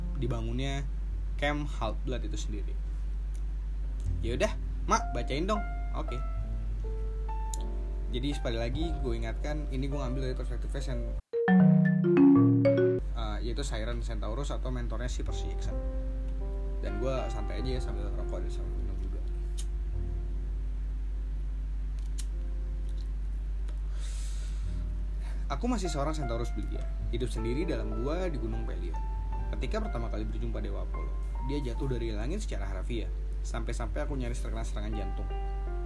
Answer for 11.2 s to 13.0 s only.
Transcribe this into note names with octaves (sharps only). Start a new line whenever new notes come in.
A#4
F#3
D#3
A6
F4
C#4
A#2
C#5
F#4